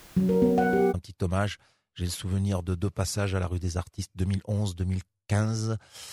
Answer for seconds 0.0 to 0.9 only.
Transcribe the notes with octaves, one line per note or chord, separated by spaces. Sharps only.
F#3
A#4
B3
F#5
G4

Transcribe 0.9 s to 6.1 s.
un petit hommage. J'ai le souvenir de deux passages à la rue des artistes 2011-2015.